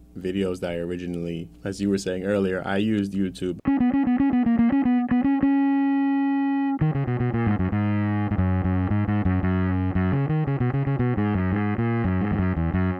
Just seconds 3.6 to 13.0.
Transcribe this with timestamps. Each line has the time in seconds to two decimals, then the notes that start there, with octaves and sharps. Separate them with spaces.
3.67 C#4
3.80 B3
3.93 C#4
4.07 B3
4.20 C#4
4.33 B3
4.46 A#3
4.59 A#3
4.72 C#4
4.85 B3
5.11 B3
5.24 C#4
5.43 C#4
6.81 D#3
6.94 C#3
7.07 B2
7.20 B2
7.34 A#2
7.46 G#2
7.59 F#2
7.72 G#2
8.31 G#2
8.38 F#2
8.64 F#2
8.90 G#2
9.08 G#2
9.25 F#2
9.43 F#2
9.95 F#2
10.12 C#3
10.29 D#3
10.47 C#3
10.60 B2
10.73 C#3
10.86 C#3
10.99 B2
11.17 G#2
11.34 F#2
11.52 G#2
11.78 A#2
12.04 F#2
12.21 G#2
12.31 E2
12.39 F#2
12.56 E2
12.74 F#2